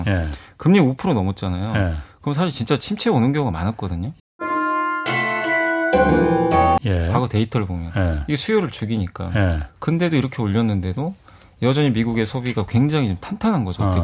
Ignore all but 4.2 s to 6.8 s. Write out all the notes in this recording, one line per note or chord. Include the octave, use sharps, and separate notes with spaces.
D#4 F4
A3 F4 A4 F#5
E4
D2 F#3 C5 G5
A#2 E3 F3 A#3
E2 A4 B4 C#5 D#5 G5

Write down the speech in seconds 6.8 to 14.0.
예. 과거 데이터를 보면 예. 이게 수요를 죽이니까. 근데도 이렇게 올렸는데도 여전히 미국의 소비가 굉장히 좀 탄탄한 거죠, 어떻게 어.